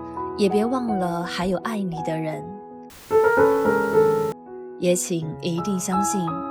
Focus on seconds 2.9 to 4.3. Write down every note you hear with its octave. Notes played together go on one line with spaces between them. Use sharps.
A4
A#4
C#4 A4 B4
G#3 A#4
D#3 A4